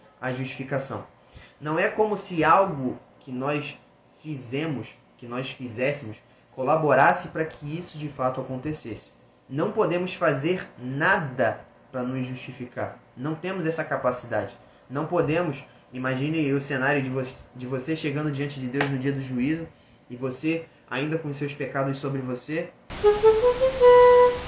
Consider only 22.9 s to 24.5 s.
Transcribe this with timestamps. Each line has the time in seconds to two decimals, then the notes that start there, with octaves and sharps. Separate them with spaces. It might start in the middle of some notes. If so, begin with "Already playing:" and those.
23.03 G#4
23.23 A4
23.41 B4
23.60 C5
23.80 B4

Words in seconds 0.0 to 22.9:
a justificação. Não é como se algo que nós fizemos, que nós fizéssemos, colaborasse para que isso de fato acontecesse. Não podemos fazer nada para nos justificar. Não temos essa capacidade. Não podemos. Imagine o cenário de você, de você chegando diante de Deus no dia do juízo e você ainda com seus pecados sobre você,